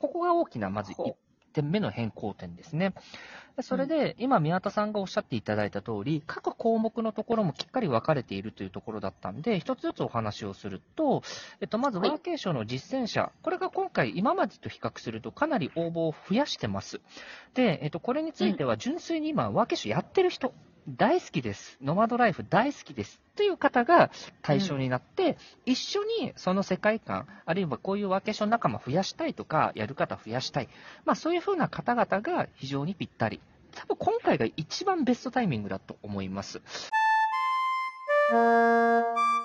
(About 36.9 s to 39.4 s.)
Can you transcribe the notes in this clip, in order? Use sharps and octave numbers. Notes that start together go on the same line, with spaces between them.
A5
C6
D5
A#3
D6